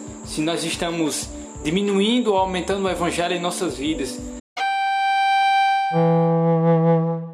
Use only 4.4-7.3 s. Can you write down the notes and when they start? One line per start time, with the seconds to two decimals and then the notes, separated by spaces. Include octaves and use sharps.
4.57 G5
5.94 E3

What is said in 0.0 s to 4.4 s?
se nós estamos diminuindo ou aumentando o evangelho em nossas vidas,